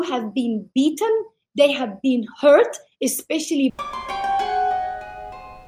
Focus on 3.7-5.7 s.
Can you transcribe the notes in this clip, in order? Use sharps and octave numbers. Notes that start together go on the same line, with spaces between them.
C#5 D6
C6
C#5 G5
G5
G#4 F#5
D#5
G#4
C5